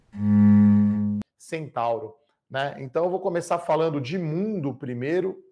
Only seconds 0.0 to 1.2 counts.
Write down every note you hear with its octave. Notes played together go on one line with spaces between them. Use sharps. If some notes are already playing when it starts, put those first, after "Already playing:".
G#2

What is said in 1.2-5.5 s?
Centauro. Né? Então eu vou começar falando de mundo primeiro.